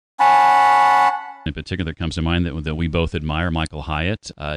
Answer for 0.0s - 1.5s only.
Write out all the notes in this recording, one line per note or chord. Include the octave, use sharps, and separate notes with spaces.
C#4 F#5 A5 B5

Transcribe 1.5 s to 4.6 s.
in particular that comes to mind that, that we both admire, Michael Hyatt, uh,